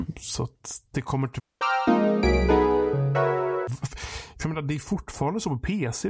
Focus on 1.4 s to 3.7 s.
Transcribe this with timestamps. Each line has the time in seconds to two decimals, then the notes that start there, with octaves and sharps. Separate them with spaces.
1.61 C5 G5 A#5 D6 E6 F6
1.87 F3 G#3 A#3 C4 D#4
2.23 C2 F#3 A#3 G#4 B6 D7
2.48 B3 D#4 G#4 A4 B4
2.93 C#3
3.15 F#4 A#4 B4 C#5 E5